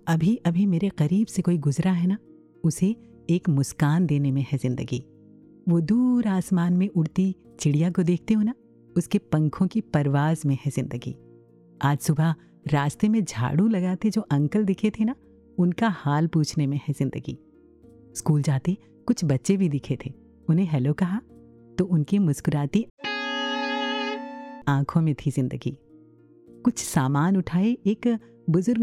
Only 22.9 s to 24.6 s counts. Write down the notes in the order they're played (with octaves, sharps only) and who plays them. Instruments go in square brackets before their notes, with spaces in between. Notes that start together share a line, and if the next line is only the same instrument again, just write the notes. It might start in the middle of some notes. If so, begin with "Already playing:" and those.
[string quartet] B3 C#4 A5 [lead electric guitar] G#4